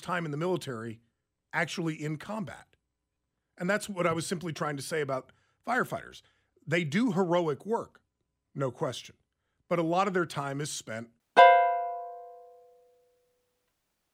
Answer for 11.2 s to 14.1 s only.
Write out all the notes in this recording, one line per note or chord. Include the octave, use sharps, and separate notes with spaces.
B4 C5 F5 B5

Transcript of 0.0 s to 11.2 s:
time in the military actually in combat. And that's what I was simply trying to say about firefighters. They do heroic work, no question. But a lot of their time is spent